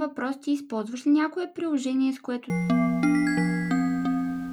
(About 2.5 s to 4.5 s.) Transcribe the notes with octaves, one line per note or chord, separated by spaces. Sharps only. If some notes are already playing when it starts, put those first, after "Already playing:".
Already playing: F3 C7
B3
D4 C7
B6
G#6
F3 B6
C4 G6
C4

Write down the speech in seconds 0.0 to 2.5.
въпрос. Ти използваш ли някое приложение, с което